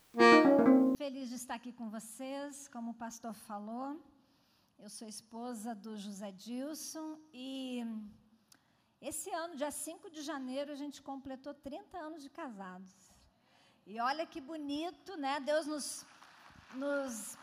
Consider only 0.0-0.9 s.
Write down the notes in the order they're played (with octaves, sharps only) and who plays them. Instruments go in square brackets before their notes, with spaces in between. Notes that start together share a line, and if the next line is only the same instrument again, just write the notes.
[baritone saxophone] A#3 [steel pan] F4
[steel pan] D#4
C#4
A#3
C4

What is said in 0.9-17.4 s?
feliz de estar aqui com vocês, como o pastor falou. Eu sou esposa do José Dilson e esse ano, dia 5 de janeiro, a gente completou 30 anos de casados. E olha que bonito, né? Deus nos, nos